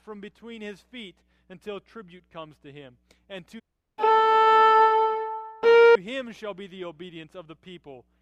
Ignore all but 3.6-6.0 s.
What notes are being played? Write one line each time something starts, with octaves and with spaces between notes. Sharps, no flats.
A4
A#4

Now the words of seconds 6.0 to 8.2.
him shall be the obedience of the people.